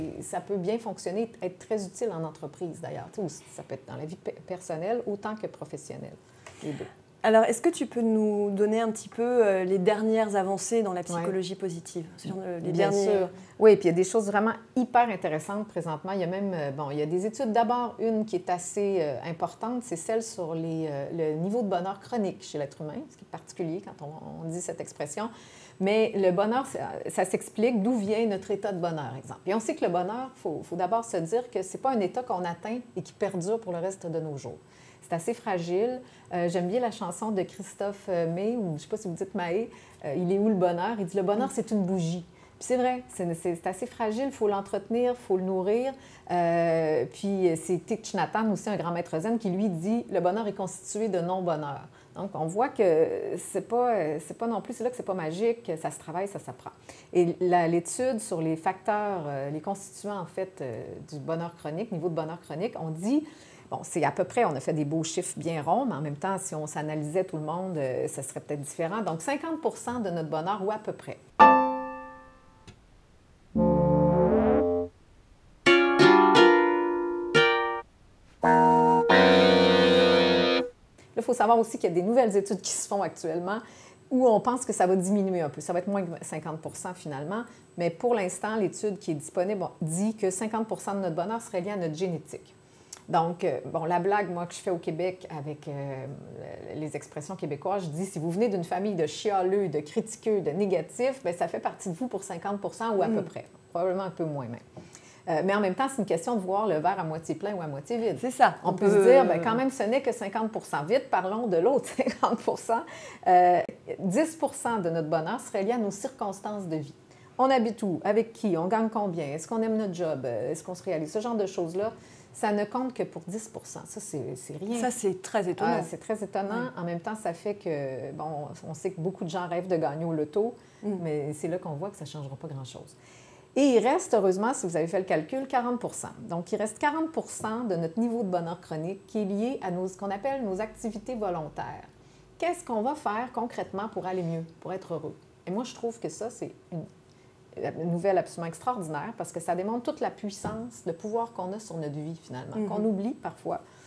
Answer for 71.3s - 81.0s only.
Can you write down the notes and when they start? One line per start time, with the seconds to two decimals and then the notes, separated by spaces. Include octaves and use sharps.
71.40 C4 A5 D6
73.55 D2 F3
74.29 F2
75.66 C#4 F4 C#5 D5
75.99 G3 D4 F4 F#4
76.35 F4 A#4 B4
77.35 A#4 D5 G5
78.44 E2 A#4 A#5
79.10 F#2 C4 F4 B4